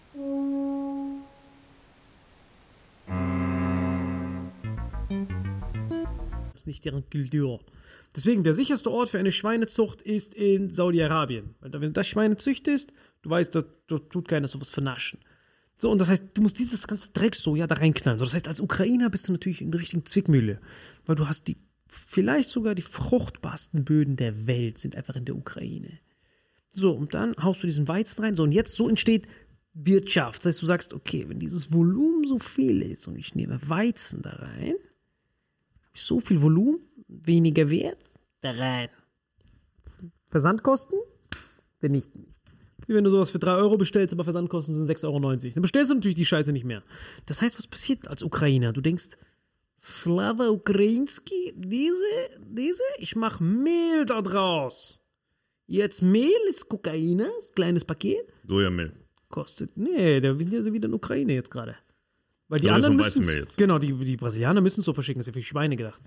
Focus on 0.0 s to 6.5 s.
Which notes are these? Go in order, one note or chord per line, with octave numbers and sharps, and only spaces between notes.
C#4
F#2 C3
A2
A#1
G#1
G3
F#2
G2
D#1
A2
E4
A1
D#1
A#1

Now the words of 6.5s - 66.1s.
Das ist nicht deren Kultur. Deswegen, der sicherste Ort für eine Schweinezucht ist in Saudi-Arabien. Weil wenn du das Schweine züchtest, du weißt, da, da tut keiner sowas vernaschen. So, und das heißt, du musst dieses ganze Drecksoja da reinknallen. So, das heißt, als Ukrainer bist du natürlich in der richtigen Zwickmühle. Weil du hast die, vielleicht sogar die fruchtbarsten Böden der Welt sind einfach in der Ukraine. So, und dann haust du diesen Weizen rein. So, und jetzt so entsteht Wirtschaft. Das heißt, du sagst, okay, wenn dieses Volumen so viel ist und ich nehme Weizen da rein, habe ich so viel Volumen, weniger Wert, da rein. Versandkosten? Vernichten mich. Wie wenn du sowas für 3 Euro bestellst, aber Versandkosten sind 6,90 Euro. Dann bestellst du natürlich die Scheiße nicht mehr. Das heißt, was passiert als Ukrainer? Du denkst, Slava Ukrainski, diese, diese, ich mach Mehl da draus. Jetzt Mehl ist Kokain, kleines Paket. Sojamehl. Kostet, nee, wir sind ja so wieder in Ukraine jetzt gerade. Weil die Ja, anderen müssen, genau, die, die Brasilianer müssen es so verschicken, das ist ja für Schweine gedacht.